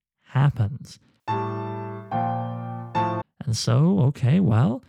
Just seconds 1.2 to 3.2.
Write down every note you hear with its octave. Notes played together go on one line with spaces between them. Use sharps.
A2 G3 A5
A#2 F3 G5
A2 F3 A5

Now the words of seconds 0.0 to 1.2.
happens.